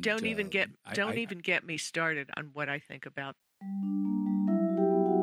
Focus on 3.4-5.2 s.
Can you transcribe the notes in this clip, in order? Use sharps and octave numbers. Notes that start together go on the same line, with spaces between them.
G3
D4
A#3
G3
F#3 E4 E5
F#4
G4 G5
B3
F#4 F#5